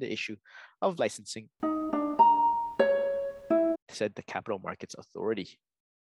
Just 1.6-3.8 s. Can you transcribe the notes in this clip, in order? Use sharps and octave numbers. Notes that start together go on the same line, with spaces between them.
D#4
D4
A#5
C#5
E4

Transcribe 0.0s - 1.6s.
the issue of licensing,